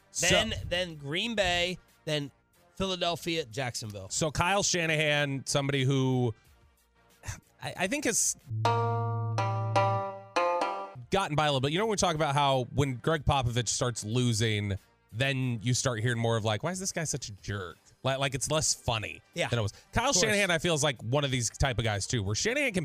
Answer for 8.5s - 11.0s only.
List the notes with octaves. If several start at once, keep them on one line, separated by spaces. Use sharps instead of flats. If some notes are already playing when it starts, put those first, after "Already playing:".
Already playing: A2
A#3
G3
G3
F3
G3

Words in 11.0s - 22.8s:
gotten by a little bit. You know, when we talk about how when Gregg Popovich starts losing, then you start hearing more of like, why is this guy such a jerk? Like, like it's less funny Yeah, than it was. Kyle. Shanahan, I feel is like one of these type of guys too, where Shanahan can